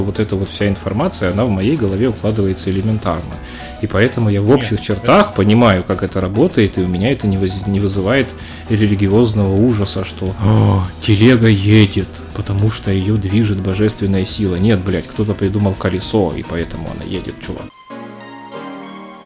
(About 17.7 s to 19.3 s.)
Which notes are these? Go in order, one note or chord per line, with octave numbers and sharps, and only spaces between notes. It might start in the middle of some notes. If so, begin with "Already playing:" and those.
Already playing: C6
A#2 G#3 C#4
A#5
D#3 G3 A#3 C#4 C6
C#6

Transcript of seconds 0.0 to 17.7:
вот эта вот вся информация, она в моей голове укладывается элементарно. И поэтому я в общих чертах понимаю, как это работает, и у меня это не, воз... не вызывает религиозного ужаса, что телега едет, потому что ее движет божественная сила. Нет, блядь, кто-то придумал колесо, и поэтому она едет, чувак.